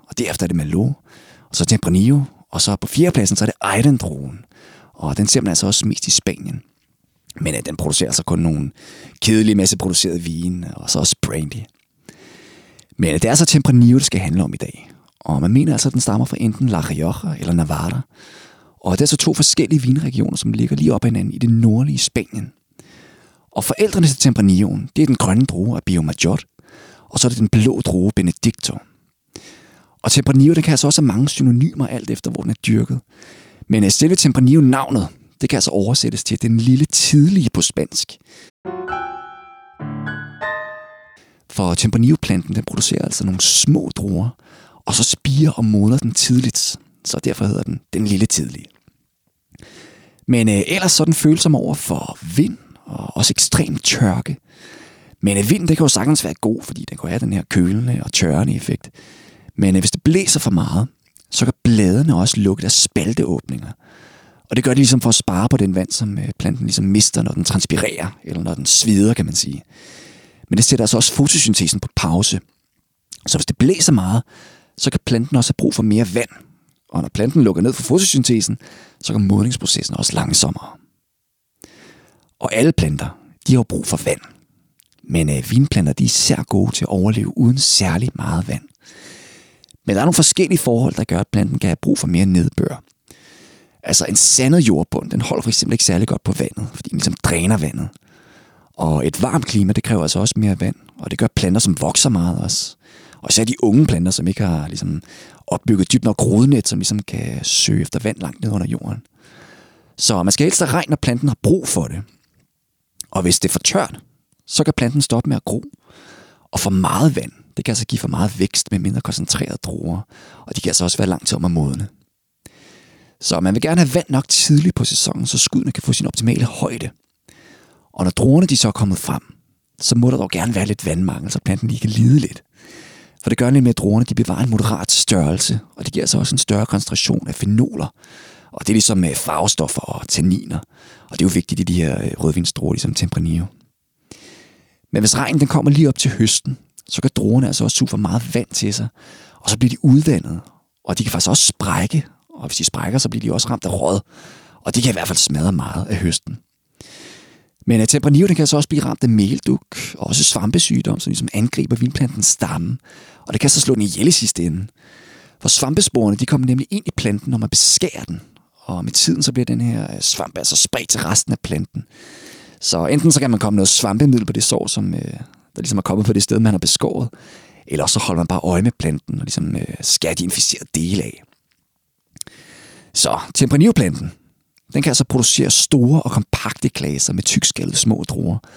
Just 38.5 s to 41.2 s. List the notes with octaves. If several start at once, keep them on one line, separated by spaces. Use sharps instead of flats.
F#3 F4 F#4
G5 G#5 E6 F#6
A2 D3
F#6 G#6
D#5 A5 C6 A6 A#6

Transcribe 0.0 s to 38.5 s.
Og derefter er det Merlot, og så Tempranillo, og så på fjerdepladsen så er det Eiden-druen. Og den ser man altså også mest i Spanien. Men øh, den producerer altså kun nogle kedelige masseproducerede vin, og så også brandy. Men det er så Tempranillo, det skal handle om i dag. Og man mener altså, at den stammer fra enten La Rioja eller Navarra. Og det er så to forskellige vinregioner, som ligger lige op ad hinanden i det nordlige Spanien. Og forældrene til Tempranilloen, det er den grønne drue af Bio Major, og så er det den blå drue Benedicto. Og Tempranillo, det kan altså også have mange synonymer alt efter, hvor den er dyrket. Men øh, selve Tempranillo-navnet, det kan altså oversættes til den lille tidlige på spansk.